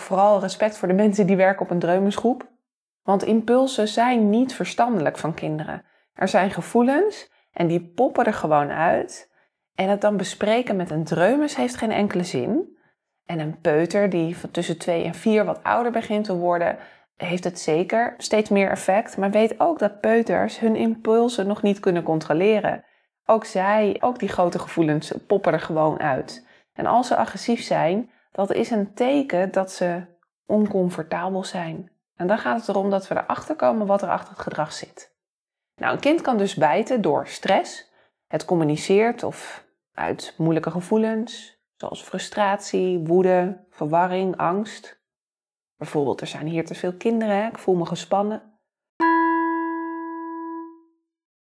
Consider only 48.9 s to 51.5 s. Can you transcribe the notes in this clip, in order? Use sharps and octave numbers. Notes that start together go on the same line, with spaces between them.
E4 B5 G#6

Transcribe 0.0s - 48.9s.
vooral respect voor de mensen die werken op een dreumensgroep. Want impulsen zijn niet verstandelijk van kinderen. Er zijn gevoelens en die poppen er gewoon uit. En het dan bespreken met een dreumes heeft geen enkele zin. En een peuter die van tussen 2 en 4 wat ouder begint te worden, heeft het zeker steeds meer effect. Maar weet ook dat peuters hun impulsen nog niet kunnen controleren. Ook zij, ook die grote gevoelens, poppen er gewoon uit. En als ze agressief zijn, dat is een teken dat ze oncomfortabel zijn. En dan gaat het erom dat we erachter komen wat er achter het gedrag zit. Nou, een kind kan dus bijten door stress. Het communiceert of uit moeilijke gevoelens, zoals frustratie, woede, verwarring, angst. Bijvoorbeeld, er zijn hier te veel kinderen, ik voel me gespannen.